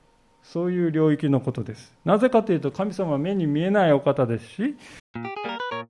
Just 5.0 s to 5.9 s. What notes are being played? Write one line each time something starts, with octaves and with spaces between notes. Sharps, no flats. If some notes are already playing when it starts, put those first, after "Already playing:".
A#2
G4
G#4
G3 A#3 A#4
B4
A#2 A#4 C#5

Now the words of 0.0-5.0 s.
そういう領域のことです。なぜかというと神様は目に見えないお方ですし、